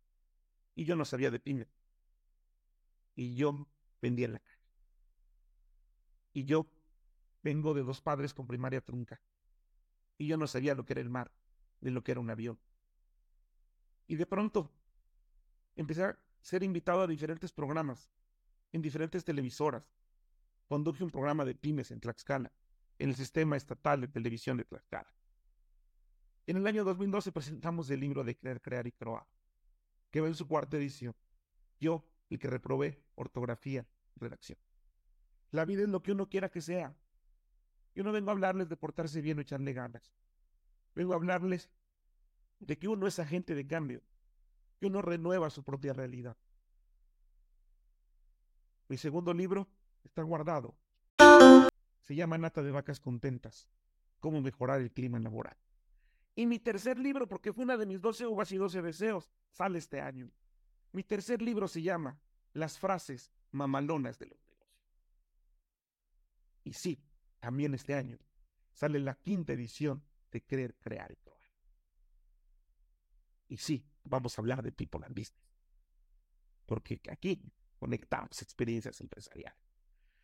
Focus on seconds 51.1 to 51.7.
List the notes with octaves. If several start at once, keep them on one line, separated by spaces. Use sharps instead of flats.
D4 F4
C4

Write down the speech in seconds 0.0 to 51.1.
Y yo no sabía de pymes. Y yo vendía en la calle. Y yo vengo de dos padres con primaria trunca. Y yo no sabía lo que era el mar, ni lo que era un avión. Y de pronto empecé a ser invitado a diferentes programas, en diferentes televisoras. Conduje un programa de pymes en Tlaxcala, en el sistema estatal de televisión de Tlaxcala. En el año 2012 presentamos el libro de Creer, Crear y Croar, que va en su cuarta edición. Yo, el que reprobé ortografía, redacción. La vida es lo que uno quiera que sea. Yo no vengo a hablarles de portarse bien o echarle ganas. Vengo a hablarles de que uno es agente de cambio, que uno renueva su propia realidad. Mi segundo libro está guardado.